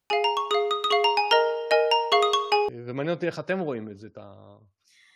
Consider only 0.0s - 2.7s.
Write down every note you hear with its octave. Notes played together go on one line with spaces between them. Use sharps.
G#4 F5 G#5
A#5
C#6
G#4 F5 D#6
D#6
D#6
G#4 F5 C#6
A#5
G#5
A#4 D#5 A#5
A#4 D#5 G#5
A#5
G#4 F5 C#6
D#6
C#6
G#4 G#5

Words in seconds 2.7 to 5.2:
ומעניין אותי איך אתם רואים את זה, את ה...